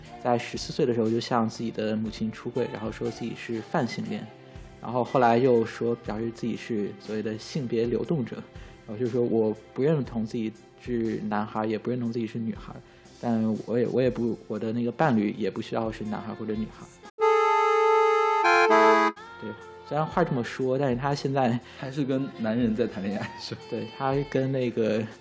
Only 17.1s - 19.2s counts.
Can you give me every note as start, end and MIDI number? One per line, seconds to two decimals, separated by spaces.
17.21 18.41 68
17.21 18.92 69
18.44 18.65 65
18.44 18.65 79
18.44 18.65 80
18.70 19.08 57
18.70 19.08 64
18.70 19.08 68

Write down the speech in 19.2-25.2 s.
对，虽然话这么说，但是他现在 还是跟男人在谈恋爱，是吧？对他跟那个